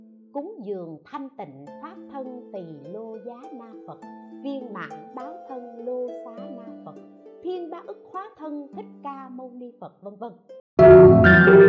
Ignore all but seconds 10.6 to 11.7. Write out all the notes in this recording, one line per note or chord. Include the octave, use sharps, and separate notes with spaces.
F2 D3 F3 F#4 E5
F2 A2
E3 F#3 F6 G6 A6
G4 A#4